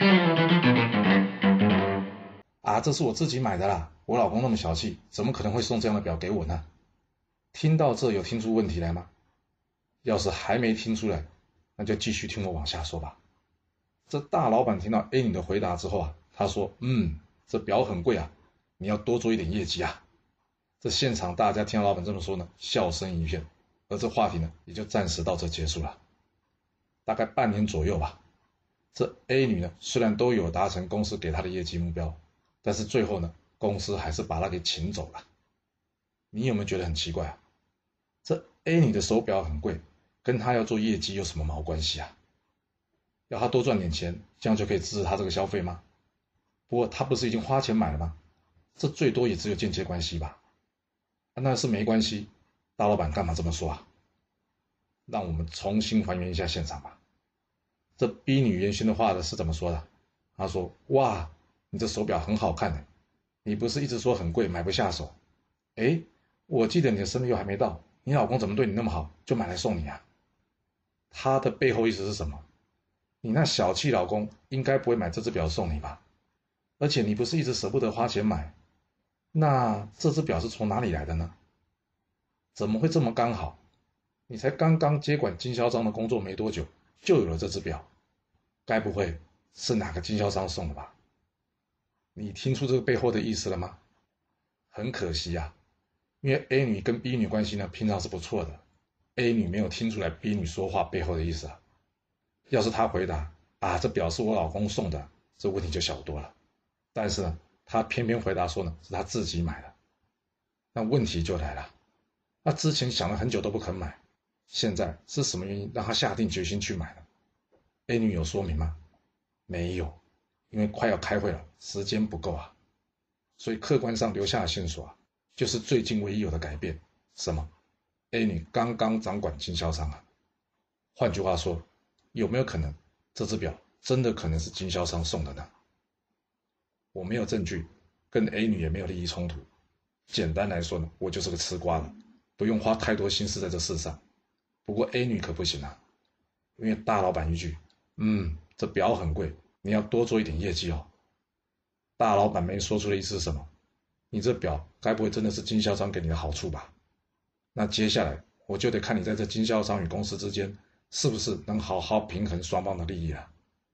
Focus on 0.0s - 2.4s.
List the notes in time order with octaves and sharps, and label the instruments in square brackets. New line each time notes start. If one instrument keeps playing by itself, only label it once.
[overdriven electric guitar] G3
F#3
F3
E3
E3
F3
B2
A#2
G#2
F#2
G2
G2
G#2
F#2
G2